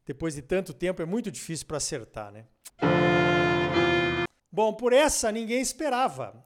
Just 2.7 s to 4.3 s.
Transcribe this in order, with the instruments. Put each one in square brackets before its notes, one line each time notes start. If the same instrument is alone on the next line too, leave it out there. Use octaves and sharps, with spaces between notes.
[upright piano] F1 F2 D3 F3 C4 [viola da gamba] F4
[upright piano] E2 C3 E3 [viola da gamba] F4